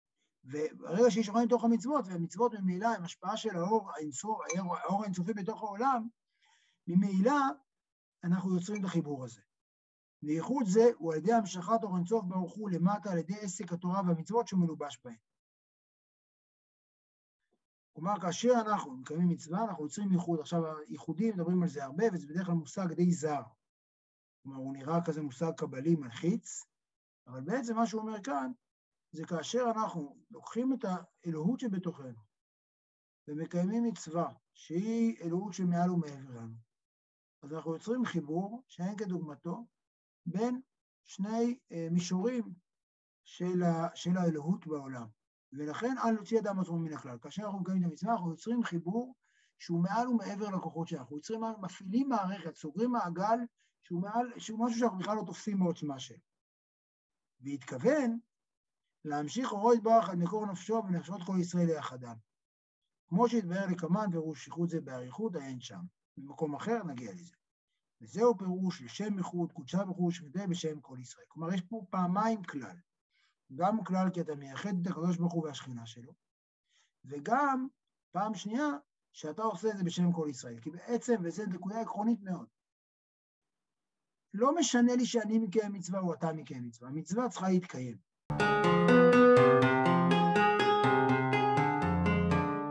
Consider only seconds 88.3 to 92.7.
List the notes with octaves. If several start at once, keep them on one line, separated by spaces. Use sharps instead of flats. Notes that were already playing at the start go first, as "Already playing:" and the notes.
Already playing: D2
G#3
F3
B3
B3
C3
C3
F3
G#4
G#3
G#4
C3
C3
G#4
D3
F2
G#3
D3